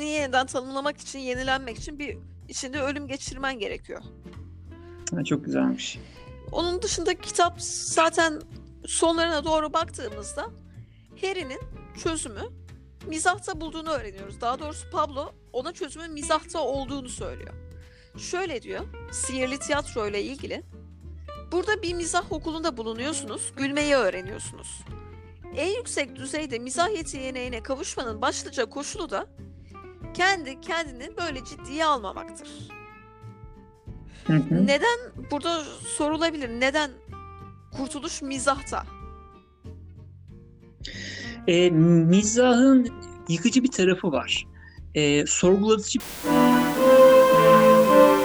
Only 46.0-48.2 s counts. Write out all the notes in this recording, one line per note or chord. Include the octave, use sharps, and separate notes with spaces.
E3 B3 D4 B4
E3 A3 C4 C5
E3 A3 C4
G3 D4 C5